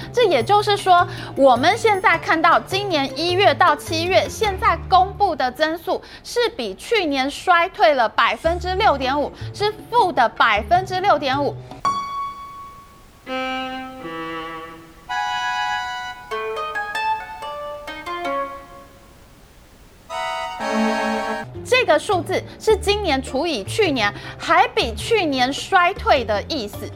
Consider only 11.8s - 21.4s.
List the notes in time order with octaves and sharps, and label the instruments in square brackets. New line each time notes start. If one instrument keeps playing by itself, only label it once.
[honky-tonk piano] C#6
[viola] C4
E3
[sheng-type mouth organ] F#5 B5 [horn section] G#5
[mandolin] A3
D#5
G#5
A5
F#5
D5
D#4
F4
C#4
[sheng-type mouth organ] E5 B5 D#6 [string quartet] F#5 A#5
[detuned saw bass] A3 [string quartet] C#4 C#5 D#5 [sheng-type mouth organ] G5 G#5 A#5